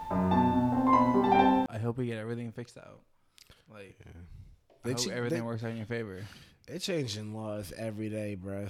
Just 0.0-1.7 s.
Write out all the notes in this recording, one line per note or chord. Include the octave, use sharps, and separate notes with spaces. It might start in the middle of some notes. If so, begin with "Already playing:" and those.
Already playing: A5
F#2
B2 A5
B2
C4
C6
B2 B5
G3
A5
G5
C4 A5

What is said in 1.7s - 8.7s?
I hope we get everything fixed out. Like, I hope ch- everything they- works out in your favor. They're changing laws every day, bro.